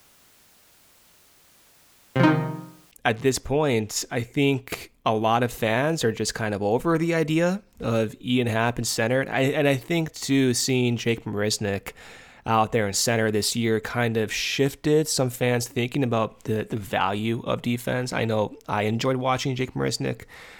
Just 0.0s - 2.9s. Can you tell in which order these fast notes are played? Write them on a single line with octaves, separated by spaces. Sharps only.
C3 F3 D#4 D#3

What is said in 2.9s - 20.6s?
at this point, I think a lot of fans are just kind of over the idea of Ian Happ in center. And I, and I think, too, seeing Jake Marisnick out there in center this year kind of shifted some fans thinking about the, the value of defense. I know I enjoyed watching Jake Marisnick